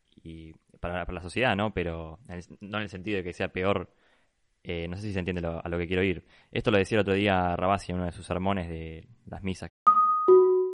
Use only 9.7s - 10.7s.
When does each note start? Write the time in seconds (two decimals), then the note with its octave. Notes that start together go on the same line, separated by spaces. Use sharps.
9.87 D#6
10.28 F#4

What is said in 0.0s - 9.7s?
y para, la sociedad, ¿no? Pero no en el sentido de que sea peor. Eh, no sé si se entiende a lo que quiero ir. Esto lo decía el otro día Rabasi en uno de sus sermones de las misas